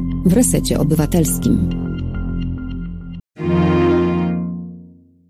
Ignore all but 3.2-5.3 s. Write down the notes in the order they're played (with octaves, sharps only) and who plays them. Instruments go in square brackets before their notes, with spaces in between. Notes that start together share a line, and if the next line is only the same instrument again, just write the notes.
[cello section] F2 D#3 A#3 F4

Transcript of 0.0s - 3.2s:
w resecie obywatelskim.